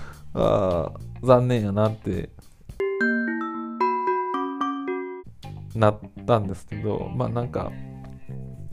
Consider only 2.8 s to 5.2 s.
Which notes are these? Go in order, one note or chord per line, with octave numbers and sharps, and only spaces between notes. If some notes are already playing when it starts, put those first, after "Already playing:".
Already playing: G4
A#3 G6
E4
E6
A#3
F#4 B5
F#4 B5
C#4 D6
C#4 D6
F#4